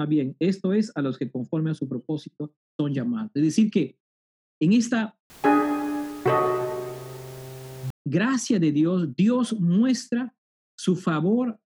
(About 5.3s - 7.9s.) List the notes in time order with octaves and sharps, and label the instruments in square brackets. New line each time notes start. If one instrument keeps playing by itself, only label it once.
[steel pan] D4 G#4 G#5
[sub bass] C3 [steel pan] F#4 A4 D#5